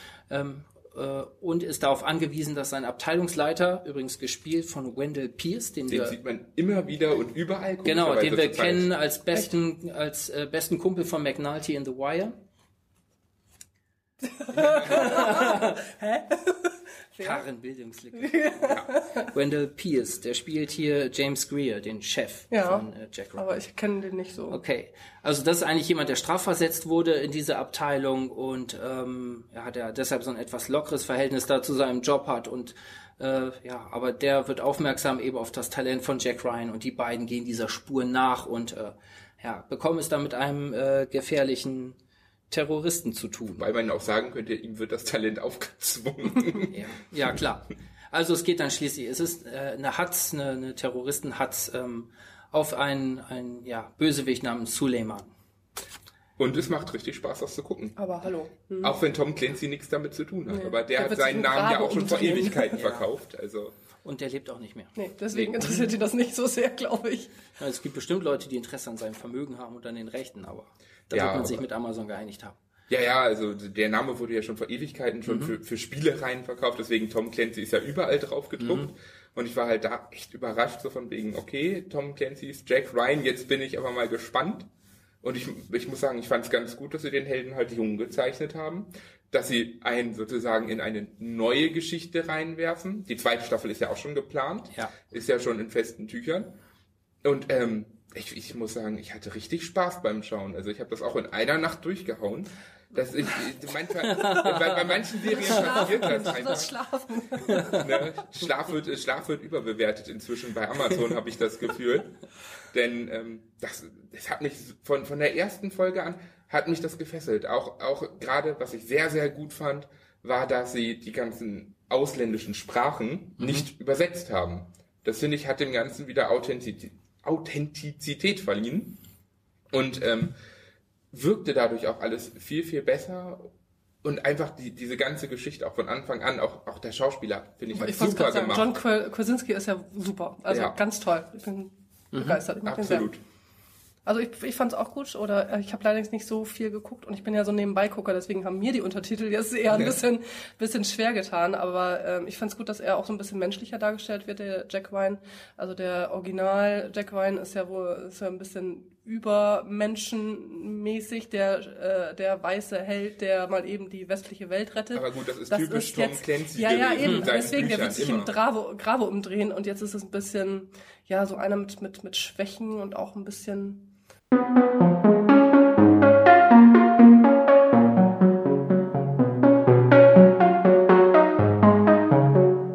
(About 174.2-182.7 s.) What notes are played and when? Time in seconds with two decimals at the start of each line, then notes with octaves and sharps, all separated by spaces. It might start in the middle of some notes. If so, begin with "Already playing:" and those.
174.32 B3
174.56 B3
174.80 F3
175.04 G#3
175.29 C#4
175.53 C#4
175.78 G#2
176.02 C#4
176.26 F4
176.51 A#3
176.75 F4
176.99 A#3
177.24 C#4
177.48 C#4
177.73 A#2
177.97 F#3
178.21 F#3
178.45 C#3
178.70 F#3
178.94 C#3
179.19 B2
179.43 C#4
179.67 B2
179.91 C#4
180.16 F#3
180.40 F4
180.65 F#3
180.89 F#3
181.14 D#4
181.39 G#2
181.63 G#3
181.87 D#4
182.11 C#3
182.35 F#3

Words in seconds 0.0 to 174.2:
ähm, äh, und ist darauf angewiesen, dass sein Abteilungsleiter, übrigens gespielt von Wendell Pierce, den, den wir, sieht man immer wieder und überall. Genau, den wir kennen als besten, als äh, besten Kumpel von McNulty in The Wire. Hä? Karren Bildungslücke. ja. Wendell Pierce, der spielt hier James Greer, den Chef ja, von äh, Jack Ryan. Aber ich kenne den nicht so. Okay, also das ist eigentlich jemand, der strafversetzt wurde in diese Abteilung und ähm, ja, der deshalb so ein etwas lockeres Verhältnis da zu seinem Job hat und äh, ja, aber der wird aufmerksam eben auf das Talent von Jack Ryan und die beiden gehen dieser Spur nach und äh, ja, bekommen es da mit einem äh, gefährlichen Terroristen zu tun. Weil man auch sagen könnte, ihm wird das Talent aufgezwungen. ja, ja, klar. Also es geht dann schließlich, es ist äh, eine Hatz, eine, eine Terroristen-Hatz ähm, auf einen, einen ja, Bösewicht namens Suleiman. Und es macht richtig Spaß, das zu gucken. Aber hallo. Hm. Auch wenn Tom Clancy nichts damit zu tun hat. Nee. Aber der, der hat seinen Namen ja auch schon vor Ewigkeiten ja. verkauft. Also. Und der lebt auch nicht mehr. Nee, deswegen interessiert ihn das nicht so sehr, glaube ich. Ja, es gibt bestimmt Leute, die Interesse an seinem Vermögen haben und an den Rechten, aber da ja, wird man sich mit Amazon geeinigt haben. Ja, ja, also der Name wurde ja schon vor Ewigkeiten schon mhm. für, für Spielereien verkauft, deswegen Tom Clancy ist ja überall drauf gedruckt. Mhm. Und ich war halt da echt überrascht, so von wegen, okay, Tom Clancy ist Jack Ryan, jetzt bin ich aber mal gespannt. Und ich, ich muss sagen, ich fand es ganz gut, dass sie den Helden halt jung gezeichnet haben, dass sie einen sozusagen in eine neue Geschichte reinwerfen. Die zweite Staffel ist ja auch schon geplant, ja. ist ja schon in festen Tüchern. Und ähm, ich, ich muss sagen, ich hatte richtig Spaß beim Schauen. Also ich habe das auch in einer Nacht durchgehauen. Dass ich, manchmal, bei, bei manchen Serien passiert das einfach. Schlafen. Ne? Schlaf, wird, Schlaf wird überbewertet inzwischen. Bei Amazon habe ich das Gefühl. Denn ähm, das, das hat mich von, von der ersten Folge an hat mich das gefesselt. Auch, auch gerade, was ich sehr, sehr gut fand, war, dass sie die ganzen ausländischen Sprachen mhm. nicht übersetzt haben. Das finde ich hat dem Ganzen wieder Authentizität, Authentizität verliehen und ähm, wirkte dadurch auch alles viel, viel besser und einfach die, diese ganze Geschichte auch von Anfang an, auch, auch der Schauspieler, finde ich, ich super gemacht. Sagen, John Krasinski ist ja super, also ja. ganz toll. Ich bin mhm. begeistert. Ich Absolut. Also ich, ich fand es auch gut oder äh, ich habe leider nicht so viel geguckt und ich bin ja so nebenbei Gucker, deswegen haben mir die Untertitel jetzt eher ein bisschen, bisschen schwer getan. Aber ähm, ich fand es gut, dass er auch so ein bisschen menschlicher dargestellt wird, der Jack Ryan. Also der Original Jack Ryan ist ja wohl ist ja ein bisschen übermenschenmäßig, der äh, der weiße Held, der mal eben die westliche Welt rettet. Aber gut, das ist das typisch ist Tom jetzt, Clancy. Ja, ja, eben. Deswegen, der wird sich immer. im Grave, Grave umdrehen und jetzt ist es ein bisschen, ja, so einer mit, mit, mit Schwächen und auch ein bisschen